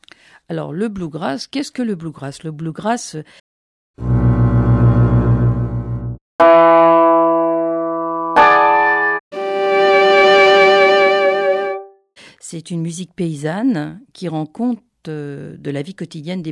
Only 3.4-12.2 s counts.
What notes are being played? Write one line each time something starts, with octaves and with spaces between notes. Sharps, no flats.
B1 A#2
E3
G#4 D5 F#5 A5
G4 D5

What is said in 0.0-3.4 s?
Alors le bluegrass, qu'est-ce que le bluegrass? Le bluegrass,